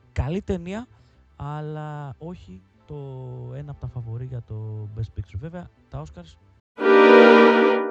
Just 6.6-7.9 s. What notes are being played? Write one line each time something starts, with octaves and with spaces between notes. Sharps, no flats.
A#3 D4 D#4 G4 A#4 B4